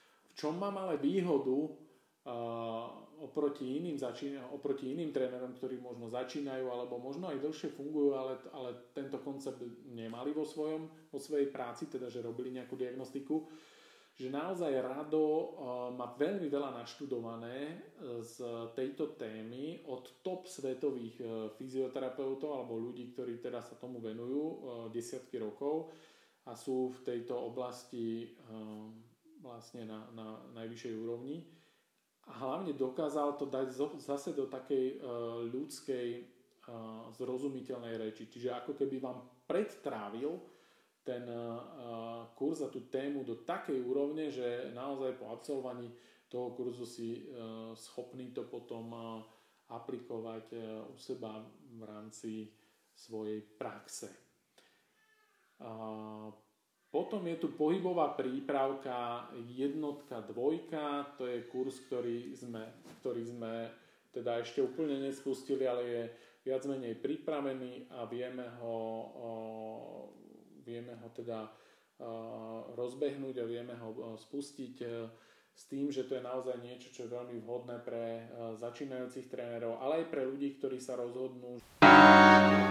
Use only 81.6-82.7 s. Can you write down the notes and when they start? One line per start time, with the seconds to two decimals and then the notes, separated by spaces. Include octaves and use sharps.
81.82 G2 D#4 F#4 C#5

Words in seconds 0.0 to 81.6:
V čom mám ale výhodu oproti iným, začína, oproti iným trénerom, ktorí možno začínajú alebo možno aj dlhšie fungujú, ale, ale tento koncept nemali vo, svojom, vo svojej práci, teda že robili nejakú diagnostiku, že naozaj Rado má veľmi veľa naštudované z tejto témy od top svetových e, fyzioterapeutov alebo ľudí, ktorí teda sa tomu venujú e, desiatky rokov a sú v tejto oblasti e, vlastne na, na najvyššej úrovni a hlavne dokázal to dať zase do takej uh, ľudskej uh, zrozumiteľnej reči. Čiže ako keby vám predtrávil ten uh, kurz a tú tému do takej úrovne, že naozaj po absolvovaní toho kurzu si schopný to potom aplikovať u seba v rámci svojej praxe. Uh, potom je tu pohybová prípravka jednotka, dvojka, to je kurz, ktorý sme, ktorý sme teda ešte úplne nespustili, ale je viac menej pripravený a vieme ho, o, vieme ho teda o, rozbehnúť a vieme ho spustiť e, s tým, že to je naozaj niečo, čo je veľmi vhodné pre e, začínajúcich trénerov, ale aj pre ľudí, ktorí sa rozhodnú,